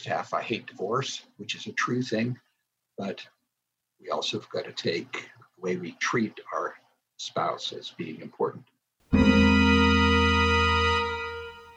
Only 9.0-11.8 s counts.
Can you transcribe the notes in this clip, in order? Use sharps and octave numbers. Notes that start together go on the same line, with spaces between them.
E2 G#3 C4 A#4 B5 D#6